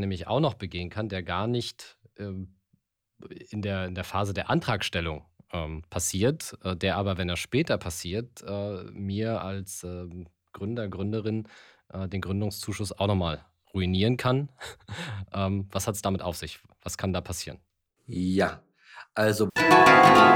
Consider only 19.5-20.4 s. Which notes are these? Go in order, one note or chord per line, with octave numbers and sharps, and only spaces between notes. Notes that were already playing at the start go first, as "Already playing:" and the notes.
E4 B4 A5
F#4 A4 G#5 A5
C4 D#5 F5 F#5 G#5 B5
A3 B3 F#4
F4 G#4 A4